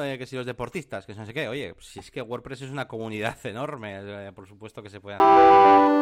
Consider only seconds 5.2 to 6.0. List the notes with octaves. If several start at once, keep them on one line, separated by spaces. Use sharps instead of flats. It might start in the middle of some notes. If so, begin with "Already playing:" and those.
Already playing: E4 G4
B4
D4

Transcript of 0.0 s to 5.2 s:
De que si los deportistas, que no sé qué. Oye, si es que WordPress es una comunidad enorme, eh, por supuesto que se pueden